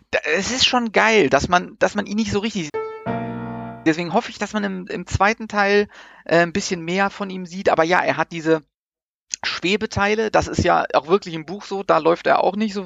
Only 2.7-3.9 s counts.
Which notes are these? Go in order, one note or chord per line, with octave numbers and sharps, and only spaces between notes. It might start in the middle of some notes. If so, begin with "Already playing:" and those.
A4
B1 A#3 A#4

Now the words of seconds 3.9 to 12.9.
Deswegen hoffe ich, dass man im, im zweiten Teil äh, ein bisschen mehr von ihm sieht. Aber ja, er hat diese Schwebeteile, das ist ja auch wirklich im Buch so, da läuft er auch nicht so